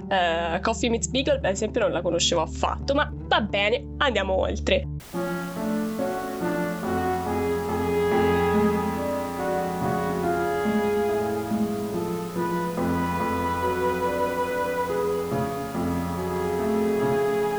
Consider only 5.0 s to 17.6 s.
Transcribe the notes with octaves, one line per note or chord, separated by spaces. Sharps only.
F3 C#4
A3 D4
C#4 F#4
F3 D4
F2 F#4
F2 G#4
F2 G#4
F2
G#3
D4
D4 F#4
C#3 F#4
F4 G#4
G#3
A2
G#3
F3 A4
F3 B4
F2 B4
F2
F#3
D4
D4
G#4
C#3
F2
F#3 G#4
A3
C#3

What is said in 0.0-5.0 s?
Uh, Coffee Meets Beagle, per esempio, non la conoscevo affatto, ma va bene, andiamo oltre.